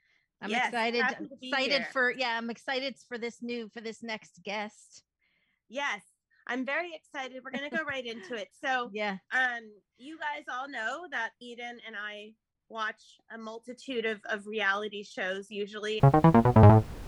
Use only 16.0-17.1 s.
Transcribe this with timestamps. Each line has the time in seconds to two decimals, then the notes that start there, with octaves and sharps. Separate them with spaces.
16.03 C#3
16.14 D#3
16.24 E3
16.34 A#2
16.45 B2
16.56 A2
16.63 G#2
16.69 A2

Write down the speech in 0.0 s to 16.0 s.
I'm Yes, excited. happy to Excited here. for yeah. I'm excited for this new for this next guest. Yes, I'm very excited. We're going to go right into it. So, Yeah. um, you guys all know that Eden and I watch a multitude of, of reality shows usually.